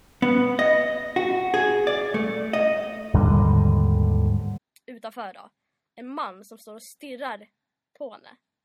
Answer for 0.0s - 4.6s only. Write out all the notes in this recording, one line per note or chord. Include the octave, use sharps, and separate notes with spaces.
B3
D#5
F#4
G#4
D5
A3
D#5
D#2 G#2 D3 G3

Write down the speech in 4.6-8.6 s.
utanför då. En man som står och stirrar på henne.